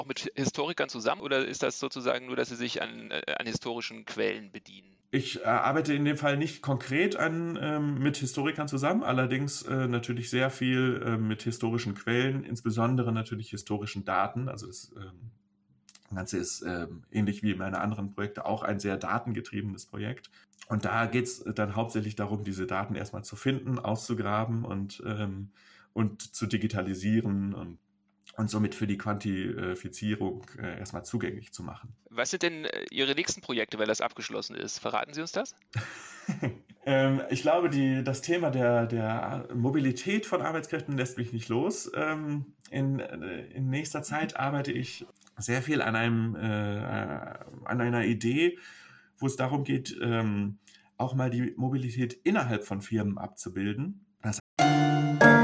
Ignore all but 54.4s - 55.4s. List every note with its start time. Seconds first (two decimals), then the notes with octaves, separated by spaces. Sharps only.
54.59 D3 D#3 F4 F#5
55.21 G2 D3 E3 A#3 D5 F5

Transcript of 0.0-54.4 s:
auch mit Historikern zusammen oder ist das sozusagen nur, dass Sie sich an, äh, an historischen Quellen bedienen? Ich äh, arbeite in dem Fall nicht konkret an, ähm, mit Historikern zusammen, allerdings äh, natürlich sehr viel äh, mit historischen Quellen, insbesondere natürlich historischen Daten. Also das ähm, Ganze ist ähm, ähnlich wie meine anderen Projekte auch ein sehr datengetriebenes Projekt. Und da geht's dann hauptsächlich darum, diese Daten erstmal zu finden, auszugraben und, ähm, und zu digitalisieren und und somit für die Quantifizierung äh, erstmal zugänglich zu machen. Was sind denn äh, Ihre nächsten Projekte, wenn das abgeschlossen ist? Verraten Sie uns das? ähm, ich glaube, die, das Thema der, der Mobilität von Arbeitskräften lässt mich nicht los. Ähm, in, äh, in nächster Zeit arbeite ich sehr viel an, einem, äh, an einer Idee, wo es darum geht, ähm, auch mal die Mobilität innerhalb von Firmen abzubilden Das